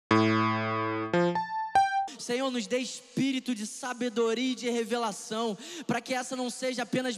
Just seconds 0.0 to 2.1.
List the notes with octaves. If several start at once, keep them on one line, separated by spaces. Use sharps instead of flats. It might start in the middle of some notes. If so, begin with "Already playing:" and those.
A2
F3
A5
G5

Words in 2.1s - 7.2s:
Senhor, nos dê espírito de sabedoria e de revelação, para que essa não seja apenas